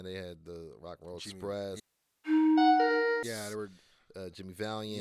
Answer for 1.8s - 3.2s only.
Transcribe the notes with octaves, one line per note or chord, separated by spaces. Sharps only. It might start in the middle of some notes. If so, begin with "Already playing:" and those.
D#4
F#5
A#4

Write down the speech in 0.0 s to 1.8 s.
They had the Rock and Roll Jimmy- Express.